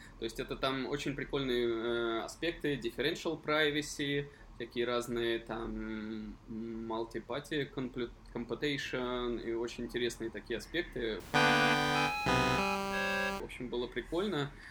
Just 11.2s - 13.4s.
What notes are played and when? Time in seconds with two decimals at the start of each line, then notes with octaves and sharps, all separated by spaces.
11.34 D3 A#3 B3 D4 B4 G5
11.94 G#5 E6
12.25 B1 C3 B3
12.58 G3
12.92 C5 C#5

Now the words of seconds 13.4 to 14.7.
В общем, было прикольно.